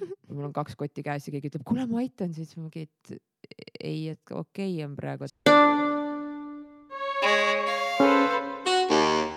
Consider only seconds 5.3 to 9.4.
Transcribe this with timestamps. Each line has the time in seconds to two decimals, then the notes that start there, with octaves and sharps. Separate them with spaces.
5.46 D4
6.93 C#5
7.22 G#3
7.66 F5
8.00 C#4 G#4 A4 B4 C5
8.66 F#4
8.90 D#2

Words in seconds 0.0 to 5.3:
mul on kaks kotti käes ja keegi ütleb, kuule, ma aitan sind, siis ma mingi, et ei, et okei okay on praegu.